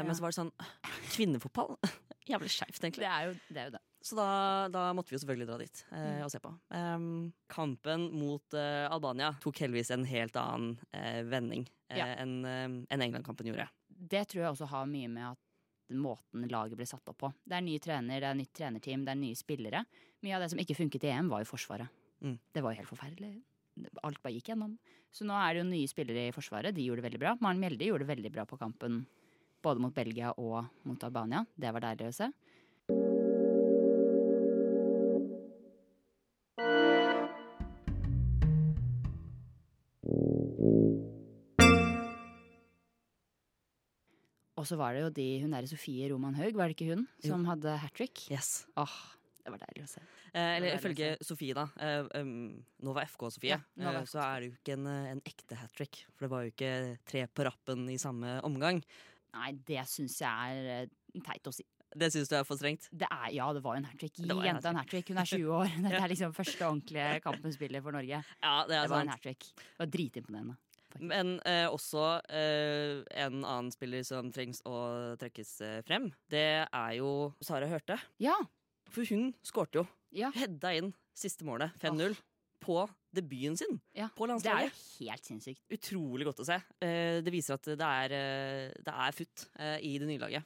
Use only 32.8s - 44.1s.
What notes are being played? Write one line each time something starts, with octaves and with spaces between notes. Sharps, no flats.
G3 A#3 C#4
F3 A#3 D4 E4 A#4 B5 F#6
F4
F#1
B1
D#3
B2
E2
D#1
A1
F2 A#3 F5 D6 E7